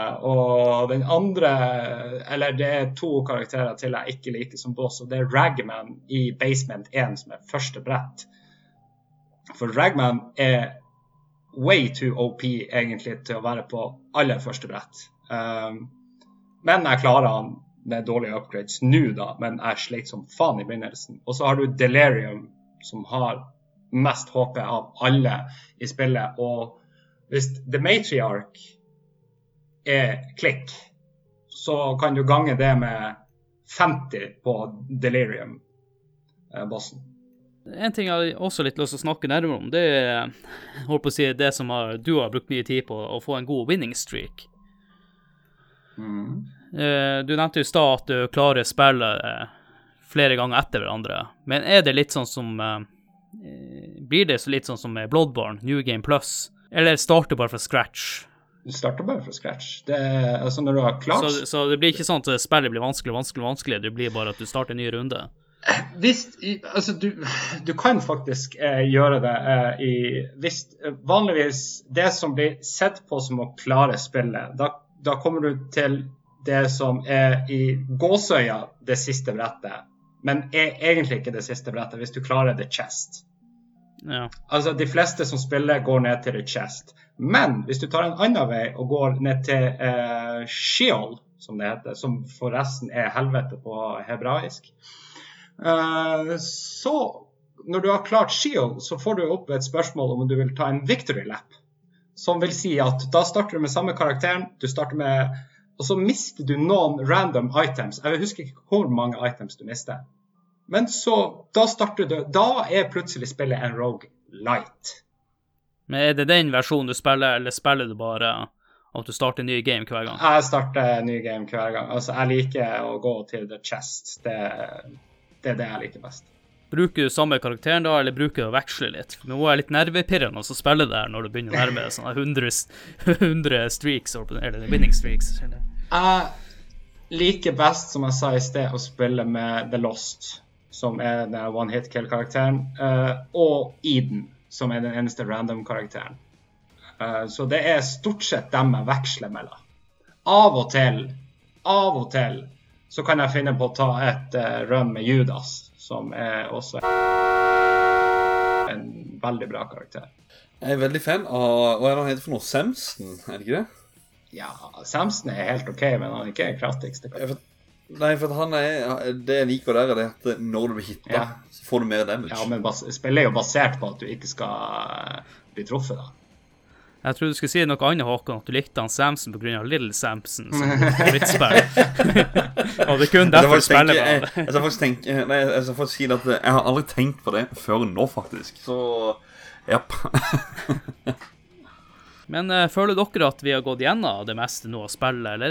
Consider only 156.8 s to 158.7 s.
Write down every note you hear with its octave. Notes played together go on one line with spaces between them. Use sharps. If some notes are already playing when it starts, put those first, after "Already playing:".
F#4 A#4 E5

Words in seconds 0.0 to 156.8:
og den andre Eller det er to karakterer til jeg ikke liker som boss, og det er Ragman i Basement 1, som er første brett. For Ragman er way too OP egentlig til å være på aller første brett. Um, men jeg klarer han med dårlige upgrades nå, da, men jeg sleit som faen i begynnelsen. Og så har du Delirium, som har mest HP av alle i spillet. Og hvis The Matriarch er klikk, så kan du gange det med 50 på Delirium-bossen. Eh, en ting jeg også litt lyst til å snakke nærmere om, det er holdt på å si, det som har, du har brukt mye tid på, å få en god winning streak. Mm. Eh, du nevnte i stad at du klarer spillet eh, flere ganger etter hverandre, men er det litt sånn som eh, Blir det så litt sånn som med Bloodborne, New Game Plus, eller starter bare fra scratch? Du starter bare fra scratch. Det altså når du har klart så, så det blir ikke sånn at spillet blir vanskelig, vanskelig, vanskelig, det blir bare at du starter en ny runde? Hvis, altså du, du, kan faktisk eh, gjøre det eh, i hvis, Vanligvis det som blir sett på som å klare spillet, da, da kommer du til det som er i gåsøya det siste brettet. men er egentlig ikke det siste brettet, hvis du klarer the chest. Ja. Altså, De fleste som spiller, går ned til the chest. Men hvis du tar en annen vei og går ned til eh, Sheol, som det heter, som forresten er helvete på hebraisk, eh, så når du har klart Sheol, så får du opp et spørsmål om du vil ta en victory lap. Som vil si at da starter du med samme karakteren, du starter med og så mister du noen random items. Jeg husker ikke hvor mange items du mister. Men så, da starter du Da er plutselig spillet en Rogue Light. Men er det den versjonen du spiller, eller spiller du bare at du starter en ny game hver gang? Jeg starter en ny game hver gang. Altså, jeg liker å gå til the chest. Det, det er det jeg liker best. Bruker du samme karakteren da, eller bruker du å veksle litt? Nå er jeg litt nervepirrende å spille der når du begynner å nærme deg sånne 100, 100 streaks, eller winning streaks. Jeg liker best, som jeg sa i sted, å spille med The Lost, som er den one hit kill-karakteren, eh, og Eden, som er den eneste random-karakteren. Eh, så det er stort sett dem jeg veksler mellom. Av og til, av og til, så kan jeg finne på å ta et eh, run med Judas, som er også